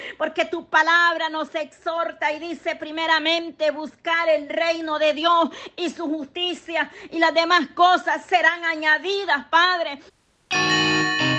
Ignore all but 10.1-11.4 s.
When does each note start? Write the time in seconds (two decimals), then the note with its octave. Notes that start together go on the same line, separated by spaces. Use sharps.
10.52 D#3 F#4 C#6 A6 D#7
10.70 A#6 F#7
11.20 C3 D#4